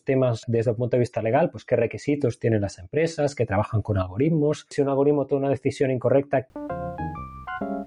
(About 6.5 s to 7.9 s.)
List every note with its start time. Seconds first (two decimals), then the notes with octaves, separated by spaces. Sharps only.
6.56 D4
6.70 E2 C#3 F3 C5 F5
6.98 E2 D3 D#3 G#5
7.15 C2 D6
7.47 F#5 C6 F6 F#6
7.61 G3 G#3 C#4 E5 F5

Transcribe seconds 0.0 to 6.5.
temas desde el punto de vista legal, pues qué requisitos tienen las empresas que trabajan con algoritmos. Si un algoritmo toma una decisión incorrecta,